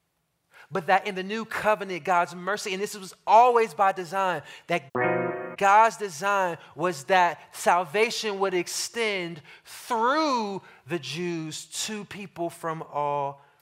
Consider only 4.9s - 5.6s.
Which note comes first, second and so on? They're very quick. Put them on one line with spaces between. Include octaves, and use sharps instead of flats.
B2 B3 D#4 F3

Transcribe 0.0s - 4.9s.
but that in the new covenant, God's mercy, and this was always by design, that